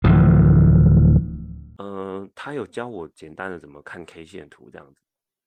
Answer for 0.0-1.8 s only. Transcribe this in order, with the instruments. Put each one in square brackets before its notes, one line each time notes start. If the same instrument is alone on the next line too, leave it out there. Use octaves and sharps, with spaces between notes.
[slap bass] D1 D2 E3 F3